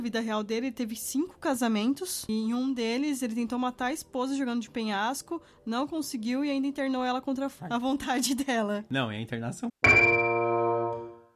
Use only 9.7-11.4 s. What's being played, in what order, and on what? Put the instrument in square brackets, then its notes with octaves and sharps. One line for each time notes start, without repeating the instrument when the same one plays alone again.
[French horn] A#2 [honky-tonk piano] D7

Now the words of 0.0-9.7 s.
a vida real dele. Ele teve cinco casamentos e em um deles ele tentou matar a esposa jogando de penhasco, não conseguiu e ainda internou ela contra a vontade dela. Não, e a internação